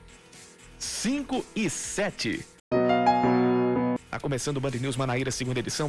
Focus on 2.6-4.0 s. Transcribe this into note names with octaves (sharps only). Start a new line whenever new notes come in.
B2 F#3 B3 D#5
F5
G#5
B2 F#3 B3
B2 F#3 B3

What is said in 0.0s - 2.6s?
5 e 7.